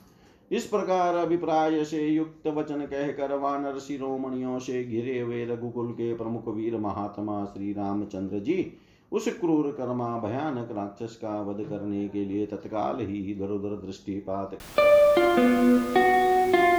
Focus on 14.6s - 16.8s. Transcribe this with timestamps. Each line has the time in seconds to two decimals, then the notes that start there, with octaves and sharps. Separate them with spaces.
14.78 D5
15.17 F4
15.37 B3
15.96 F#4
16.54 F4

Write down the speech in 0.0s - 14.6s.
इस प्रकार अभिप्राय से युक्त वचन कहकर वानर शिरोमणियों से घिरे हुए रघुकुल के प्रमुख वीर महात्मा श्री रामचंद्र जी उस क्रूर कर्मा, भयानक राक्षस का वध करने के लिए तत्काल ही इधर उधर दृष्टिपात